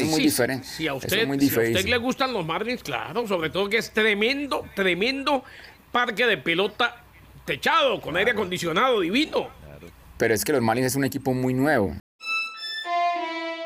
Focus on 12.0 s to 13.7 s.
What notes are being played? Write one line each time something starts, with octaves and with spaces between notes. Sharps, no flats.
E6
A6
F4
E4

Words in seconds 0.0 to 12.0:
eso es muy Sí, diferente. Si a usted, es muy si a usted le gustan los Marlins, claro, sobre todo que es tremendo, tremendo parque de pelota techado, con aire acondicionado, divino. Pero es que los Marlins es un equipo muy nuevo.